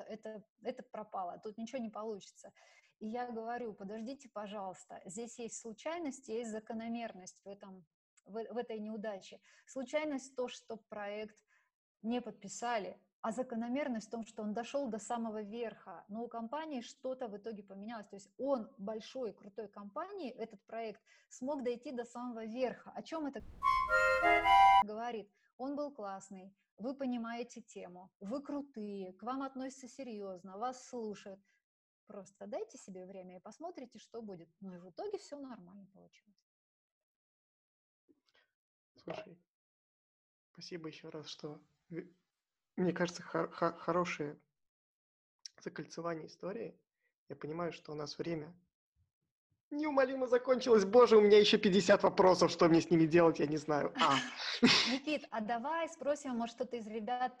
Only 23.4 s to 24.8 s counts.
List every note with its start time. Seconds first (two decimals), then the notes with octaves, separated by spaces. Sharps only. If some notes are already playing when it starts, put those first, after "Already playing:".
23.63 C6 C#6
23.90 C5 D#5 F6
24.21 E4 G#4 D#5 F5
24.42 F5 G5 B5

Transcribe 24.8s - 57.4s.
говорит? Он был классный, вы понимаете тему, вы крутые, к вам относятся серьезно, вас слушают. Просто дайте себе время и посмотрите, что будет. Ну и в итоге все нормально получилось. Слушай, спасибо еще раз, что мне кажется, хор- хор- хорошее закольцевание истории. Я понимаю, что у нас время неумолимо закончилось. Боже, у меня еще 50 вопросов, что мне с ними делать, я не знаю. А. Никит, а давай спросим, может, кто-то из ребят